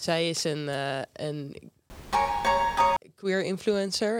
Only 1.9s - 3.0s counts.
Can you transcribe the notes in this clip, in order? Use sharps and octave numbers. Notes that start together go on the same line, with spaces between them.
A#4 C#5 G#5 C#6
C#5 A#5 C#6
C#5 A#5 D#6